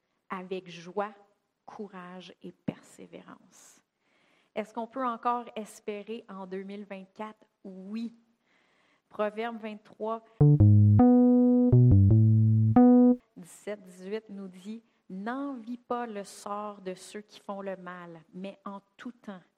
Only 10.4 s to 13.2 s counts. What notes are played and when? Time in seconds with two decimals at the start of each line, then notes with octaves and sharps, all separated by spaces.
10.41 D3
10.60 G#2
10.99 B3
11.73 B2
11.92 G2
12.11 A2
12.76 B3